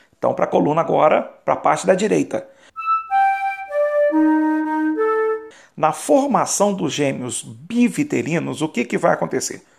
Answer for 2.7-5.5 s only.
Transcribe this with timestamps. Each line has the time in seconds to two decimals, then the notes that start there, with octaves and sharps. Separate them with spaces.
2.78 E6
3.11 G5
3.69 D5
4.12 D#4
4.64 D#4
4.97 A4